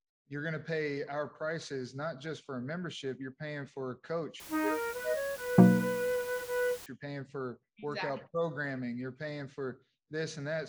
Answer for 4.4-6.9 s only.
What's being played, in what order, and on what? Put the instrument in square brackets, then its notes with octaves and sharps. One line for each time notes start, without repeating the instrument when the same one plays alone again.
[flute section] D#4
G#4
A#4
B4
D#5
C#5
B4
[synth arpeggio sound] B2 F#3 A#3 D#4
[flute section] B4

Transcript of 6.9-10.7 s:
You're paying for workout exactly. programming. You're paying for this and that.